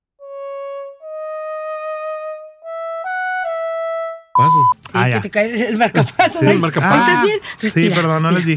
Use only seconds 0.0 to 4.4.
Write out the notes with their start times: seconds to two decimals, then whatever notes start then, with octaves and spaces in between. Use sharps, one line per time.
0.21 C#5
1.03 D#5
2.64 E5
3.04 F#5
3.45 E5